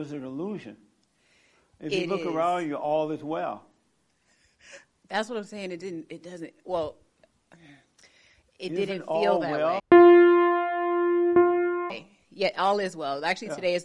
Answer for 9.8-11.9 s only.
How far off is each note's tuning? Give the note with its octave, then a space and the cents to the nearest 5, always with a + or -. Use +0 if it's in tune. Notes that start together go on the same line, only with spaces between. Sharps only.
F4 -5
F4 +10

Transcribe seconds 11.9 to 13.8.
way. Yeah, all is well. Actually, Yeah. today is